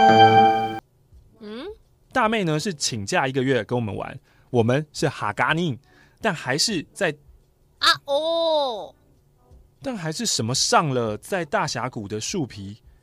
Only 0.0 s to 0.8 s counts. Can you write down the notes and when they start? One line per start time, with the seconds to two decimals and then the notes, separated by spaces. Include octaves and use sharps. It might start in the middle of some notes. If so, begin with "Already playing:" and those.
Already playing: A3 G5
0.09 A2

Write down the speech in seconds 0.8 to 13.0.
嗯，大妹呢是请假一个月跟我们玩。我们是哈嘎宁，但还是在啊哦，但还是什么上了在大峡谷的树皮，